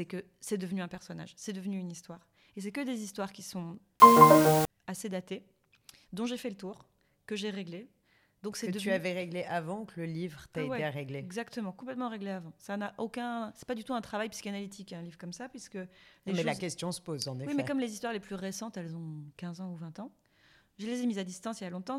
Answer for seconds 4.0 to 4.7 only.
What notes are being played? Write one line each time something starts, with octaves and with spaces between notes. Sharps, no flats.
A#3 C6
D#3 C6
D#4
D#3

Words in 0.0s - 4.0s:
que c'est devenu un personnage, c'est devenu une histoire. Et c'est que des histoires qui sont